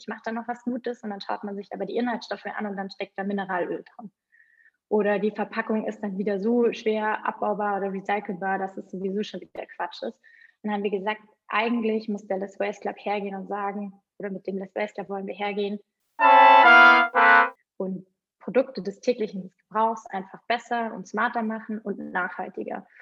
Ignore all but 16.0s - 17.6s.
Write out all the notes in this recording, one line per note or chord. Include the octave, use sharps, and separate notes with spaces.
C4 C#4 E5 A5 B5
A#3 B3 E4 F5
A#3 C4 A4 B4